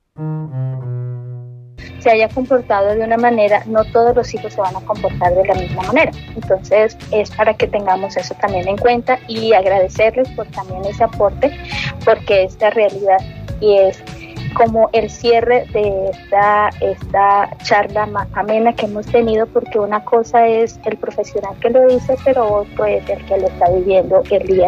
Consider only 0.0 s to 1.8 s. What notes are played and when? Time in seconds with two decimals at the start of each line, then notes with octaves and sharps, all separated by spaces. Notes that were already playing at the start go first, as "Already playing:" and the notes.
0.17 D#3
0.50 C3
0.83 B2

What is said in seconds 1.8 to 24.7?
se haya comportado de una manera, no todos los hijos se van a comportar de la misma manera. Entonces es para que tengamos eso también en cuenta y agradecerles por también ese aporte, porque esta realidad y es como el cierre de esta, esta charla amena que hemos tenido, porque una cosa es el profesional que lo dice, pero otro es el que lo está viviendo el día